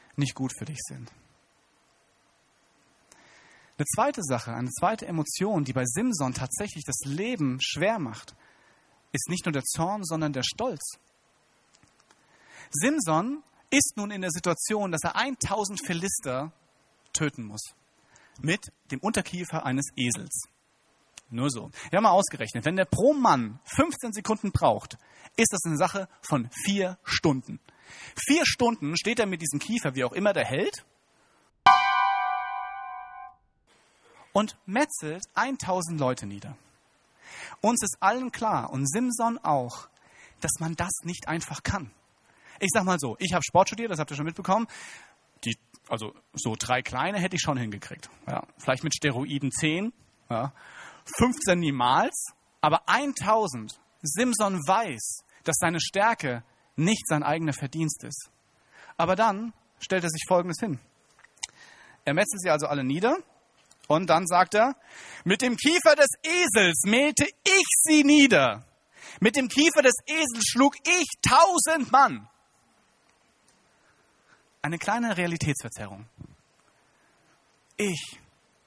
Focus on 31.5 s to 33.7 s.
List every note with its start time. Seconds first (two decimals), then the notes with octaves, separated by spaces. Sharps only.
31.66 F#5 G5 B5 C6 D6